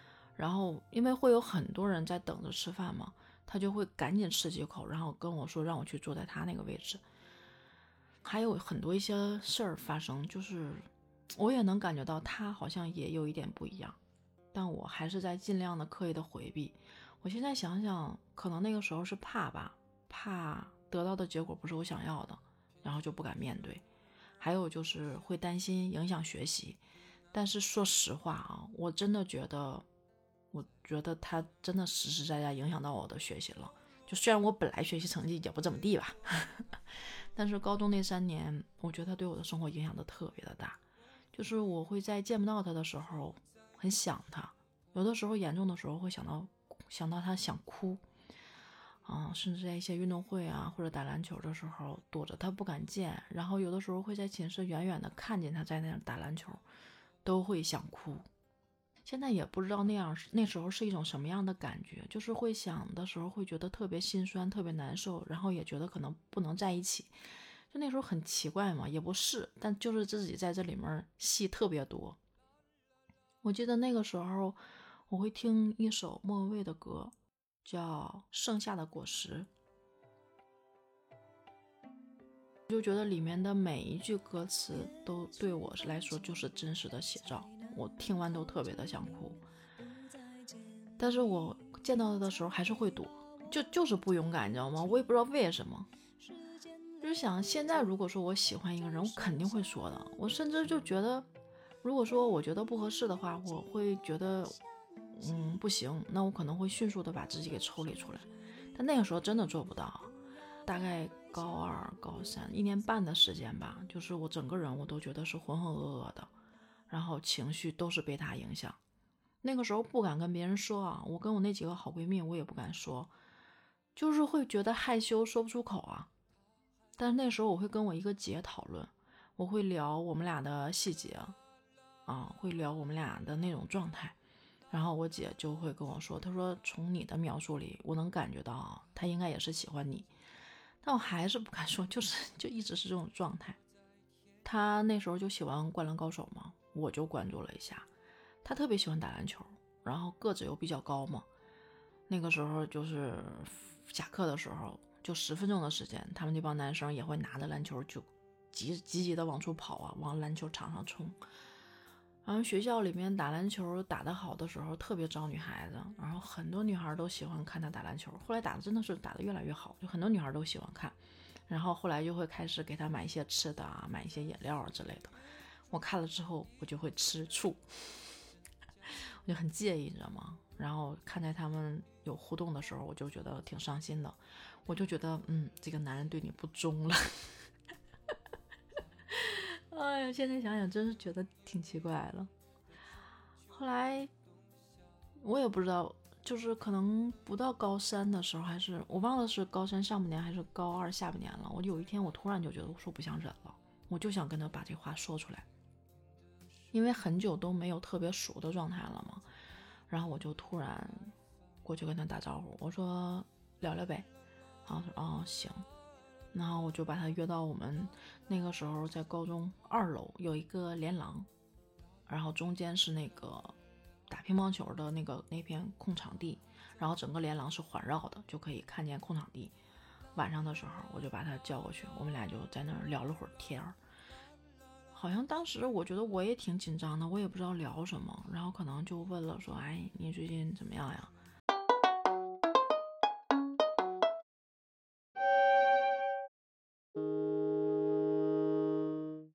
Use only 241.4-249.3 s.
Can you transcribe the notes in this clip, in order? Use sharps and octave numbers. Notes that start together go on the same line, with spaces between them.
G4
B4
F#4
F#3
E4
C5
D#5
G#5
C#4
D#5
F#3
E5
C#5 G5
D#3 G#4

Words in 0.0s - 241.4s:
然后因为会有很多人在等着吃饭嘛，他就会赶紧吃几口，然后跟我说让我去坐在他那个位置。还有很多一些事儿发生，就是我也能感觉到他好像也有一点不一样，但我还是在尽量的刻意的回避。我现在想想，可能那个时候是怕吧，怕得到的结果不是我想要的。然后就不敢面对，还有就是会担心影响学习。但是说实话啊，我真的觉得，我觉得他真的实实在在影响到我的学习了。就虽然我本来学习成绩也不怎么地吧，但是高中那三年，我觉得他对我的生活影响的特别的大。就是我会在见不到他的时候很想他，有的时候严重的时候会想到想到他想哭。啊，甚至在一些运动会啊，或者打篮球的时候，躲着他不敢见，然后有的时候会在寝室远远的看见他在那打篮球，都会想哭。现在也不知道那样那时候是一种什么样的感觉，就是会想的时候会觉得特别心酸，特别难受，然后也觉得可能不能在一起。就那时候很奇怪嘛，也不是，但就是自己在这里面戏特别多。我记得那个时候，我会听一首莫文蔚的歌。叫盛夏的果实，就觉得里面的每一句歌词都对我来说就是真实的写照，我听完都特别的想哭。但是我见到他的时候还是会躲，就就是不勇敢，你知道吗？我也不知道为什么。就是想现在如果说我喜欢一个人，我肯定会说的。我甚至就觉得，如果说我觉得不合适的话，我会觉得。嗯，不行，那我可能会迅速的把自己给抽离出来，但那个时候真的做不到。大概高二、高三一年半的时间吧，就是我整个人我都觉得是浑浑噩噩的，然后情绪都是被他影响。那个时候不敢跟别人说啊，我跟我那几个好闺蜜我也不敢说，就是会觉得害羞说不出口啊。但是那时候我会跟我一个姐讨论，我会聊我们俩的细节，啊，会聊我们俩的那种状态。然后我姐就会跟我说：“她说从你的描述里，我能感觉到他应该也是喜欢你，但我还是不敢说，就是 就一直是这种状态。他那时候就喜欢《灌篮高手》嘛，我就关注了一下。他特别喜欢打篮球，然后个子又比较高嘛。那个时候就是下课的时候，就十分钟的时间，他们那帮男生也会拿着篮球就急急急的往出跑啊，往篮球场上冲。”然后学校里面打篮球打得好的时候特别招女孩子，然后很多女孩都喜欢看他打篮球。后来打的真的是打得越来越好，就很多女孩都喜欢看。然后后来就会开始给他买一些吃的啊，买一些饮料啊之类的。我看了之后，我就会吃醋，我就很介意，你知道吗？然后看在他们有互动的时候，我就觉得挺伤心的。我就觉得，嗯，这个男人对你不忠了。哎呀，现在想想真是觉得挺奇怪了。后来我也不知道，就是可能不到高三的时候，还是我忘了是高三上半年还是高二下半年了。我有一天我突然就觉得，我说不想忍了，我就想跟他把这话说出来，因为很久都没有特别熟的状态了嘛。然后我就突然过去跟他打招呼，我说聊聊呗。然后他说哦行。然后我就把他约到我们那个时候在高中二楼有一个连廊，然后中间是那个打乒乓球的那个那片空场地，然后整个连廊是环绕的，就可以看见空场地。晚上的时候我就把他叫过去，我们俩就在那儿聊了会儿天儿。好像当时我觉得我也挺紧张的，我也不知道聊什么，然后可能就问了说：“哎，你最近怎么样呀？”